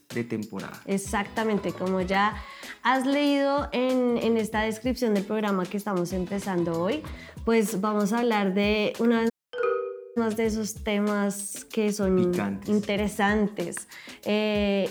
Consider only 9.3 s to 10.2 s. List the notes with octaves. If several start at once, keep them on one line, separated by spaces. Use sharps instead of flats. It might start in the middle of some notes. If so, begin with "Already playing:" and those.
G4 A#4 B4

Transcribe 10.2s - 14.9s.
más de esos temas que son Picantes. interesantes, eh,